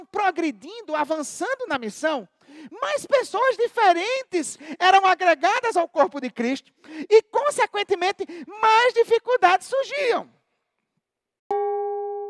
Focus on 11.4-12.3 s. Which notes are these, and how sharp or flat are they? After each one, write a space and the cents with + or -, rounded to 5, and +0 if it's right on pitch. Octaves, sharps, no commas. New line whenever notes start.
G#4 -20 G5 +45